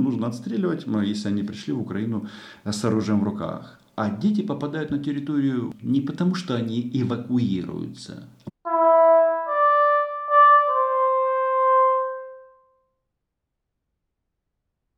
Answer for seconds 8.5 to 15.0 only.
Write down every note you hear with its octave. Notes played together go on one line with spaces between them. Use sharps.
E4
D5
D5
C5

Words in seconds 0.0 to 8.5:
нужно отстреливать, если они пришли в Украину с оружием в руках. А дети попадают на территорию не потому, что они эвакуируются, а